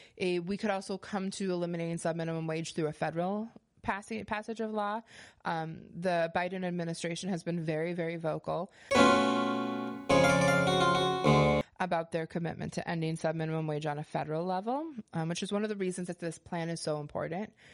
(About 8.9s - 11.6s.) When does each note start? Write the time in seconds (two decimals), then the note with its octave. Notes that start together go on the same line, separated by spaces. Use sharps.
8.91 C#5
8.95 B2 A3 C#4 F4 B4
10.10 F2 C#3 G#3 C#5
10.24 F5
10.29 D5
10.41 D5
10.48 F5
10.67 F#4
10.81 F4
10.95 F#4
11.25 D2 D3 G#3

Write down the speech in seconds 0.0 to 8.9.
Eh, we could also come to eliminating sub minimum wage through a federal passage of law. Um, the Biden administration has been very, very vocal